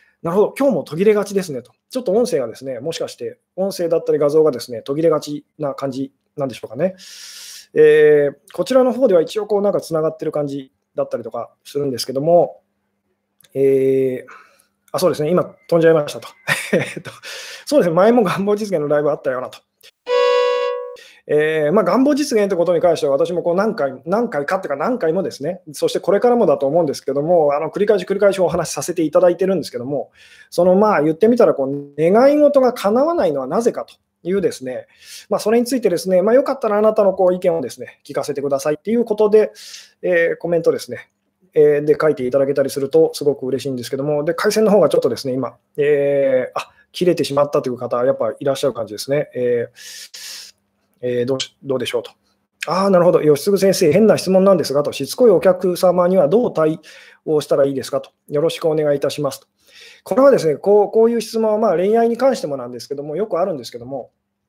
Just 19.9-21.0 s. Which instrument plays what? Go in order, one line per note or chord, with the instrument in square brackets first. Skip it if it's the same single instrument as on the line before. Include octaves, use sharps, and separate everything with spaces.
[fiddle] B4 C#5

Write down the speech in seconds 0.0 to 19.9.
なるほど、今日も途切れがちですねと。ちょっと音声がですね、もしかして音声だったり画像がですね、途切れがちな感じなんでしょうかね。えー、こちらの方では一応こうなんかつながってる感じだったりとかするんですけども、えー、あ、そうですね、今飛んじゃいましたと。そうですね、前も願望実現のライブあったよなと。